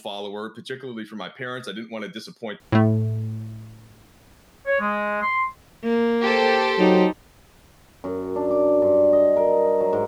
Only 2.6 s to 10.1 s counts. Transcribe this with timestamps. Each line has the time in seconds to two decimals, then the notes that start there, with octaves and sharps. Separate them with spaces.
2.72 A2 A3
4.66 C#5
4.80 G#3
5.22 C6
5.84 A#3
6.24 G4 A4 C5
6.79 F#3 D#4
8.04 F#2
8.36 D4
8.50 D6
8.82 G2
9.13 D#5
9.36 A#4
9.80 F#3
9.93 G#2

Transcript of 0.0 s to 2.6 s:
follower, particularly for my parents. I didn't want to disappoint